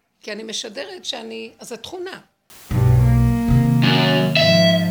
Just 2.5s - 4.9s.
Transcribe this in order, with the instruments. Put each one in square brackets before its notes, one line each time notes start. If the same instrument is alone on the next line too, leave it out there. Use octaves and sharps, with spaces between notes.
[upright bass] B1 [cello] G2
[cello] A#3
[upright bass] C3 D#3
[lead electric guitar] F#2
[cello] G#2 F3 [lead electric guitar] E5